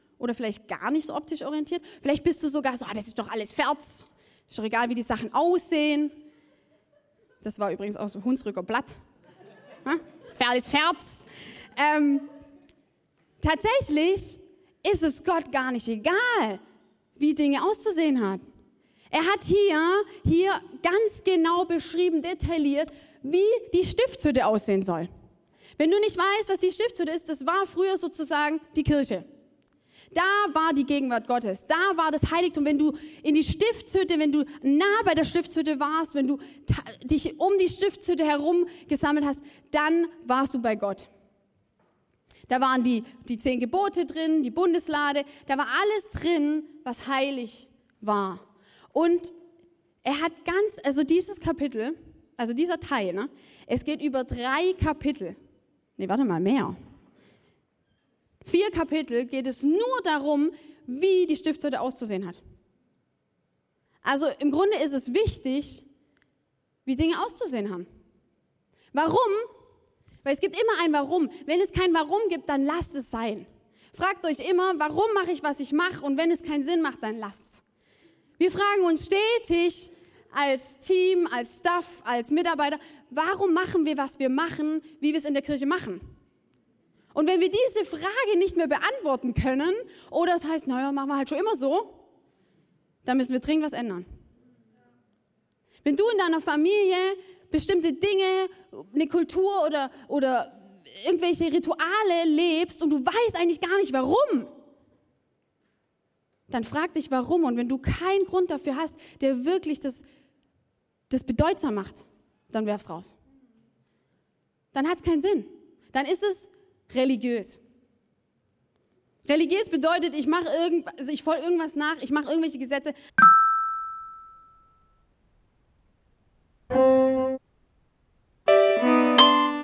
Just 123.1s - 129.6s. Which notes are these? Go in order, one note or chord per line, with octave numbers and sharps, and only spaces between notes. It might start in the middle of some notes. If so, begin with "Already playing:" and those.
E6 G6
C4
G4 D5 E5
B3 D#4
D4 C6